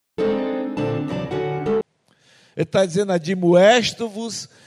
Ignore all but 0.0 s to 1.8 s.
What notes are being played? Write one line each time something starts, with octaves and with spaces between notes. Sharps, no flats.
G#3 C4 D4 D#4 A4
A#2 D3 C4 D4 A5
E2 C#3 F#3 D5 A5
D3 C#4 F#4 F#5
G3 G#3 A4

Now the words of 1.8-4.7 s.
Ele está dizendo, admoesto-vos